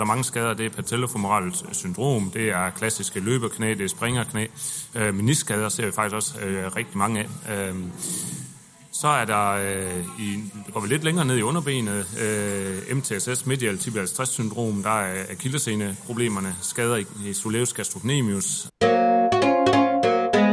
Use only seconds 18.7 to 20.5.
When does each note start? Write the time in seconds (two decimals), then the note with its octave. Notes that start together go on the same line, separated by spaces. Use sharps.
18.81 F#3 A#3
19.32 F#4
19.42 C#4 F4
19.66 F#4
19.73 C#4 F4
20.03 F#3 A#3
20.33 G#3 B3